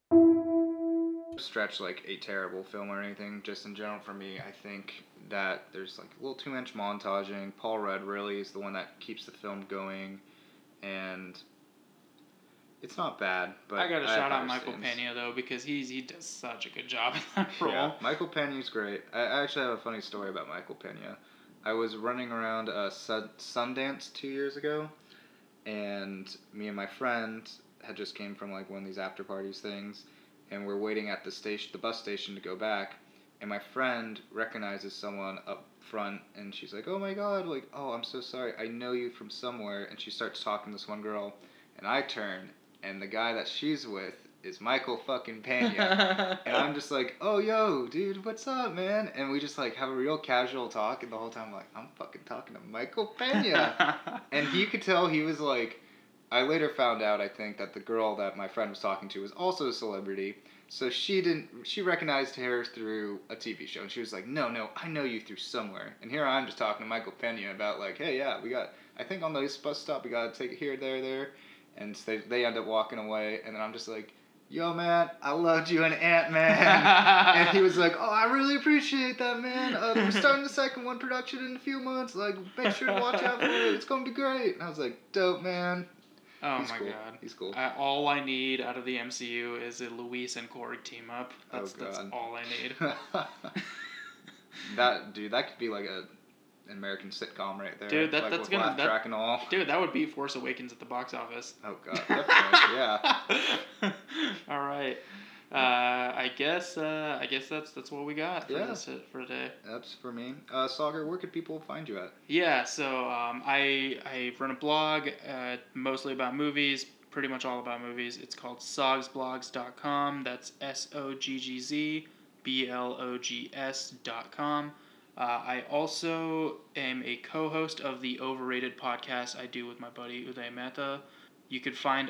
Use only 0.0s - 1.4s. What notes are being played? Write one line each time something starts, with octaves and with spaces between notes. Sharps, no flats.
E4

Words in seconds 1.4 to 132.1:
stretch like a terrible film or anything, just in general for me, I think that there's like a little too much montaging. Paul Rudd really is the one that keeps the film going, and it's not bad, but I gotta shout out Michael. Pena though because he's he does such a good job in that role. Yeah, Michael Pena's great. I actually have a funny story about Michael Pena. I was running around uh, Sun- Sundance two years ago, and me and my friend had just came from like one of these after parties things, and we're waiting at the station, the bus station, to go back. And my friend recognizes someone up front, and she's like, "Oh my god! Like, oh, I'm so sorry. I know you from somewhere." And she starts talking to this one girl, and I turn, and the guy that she's with is Michael fucking Pena. And I'm just like, oh, yo, dude, what's up, man? And we just like have a real casual talk, and the whole time, like, I'm fucking talking to Michael Pena. and he could tell he was like, I later found out, I think, that the girl that my friend was talking to was also a celebrity. So she didn't, she recognized her through a TV show. And she was like, no, no, I know you through somewhere. And here I'm just talking to Michael Pena about, like, hey, yeah, we got, I think on this bus stop, we got to take it here, there, there. And they, they end up walking away. And then I'm just like, yo, man, I loved you in Ant Man. and he was like, "Oh, I really appreciate that, man. Uh, we're starting the second one production in a few months. Like, make sure to watch out for it. It's gonna be great." And I was like, "Dope, man." Oh He's my cool. god. He's cool. I, all I need out of the MCU is a Luis and Korg team up. Oh, That's, that's all I need. that dude, that could be like a an American sitcom right there. Dude, that- like that's gonna- that- track and all. Dude, that would be Force Awakens at the box office. Oh god, yeah. All right. Uh, I guess uh, I guess that's that's what we got for Yeah. this for today. That's for me. Uh, Sauger, where could people find you at? Yeah, so um, I I run a blog uh, mostly about movies, pretty much all about movies. It's called soggzblogs.com. That's S O G G Z B L O G S dot com. Uh, I also am a co-host of the Overrated podcast I do with my buddy Uday Mehta. You could find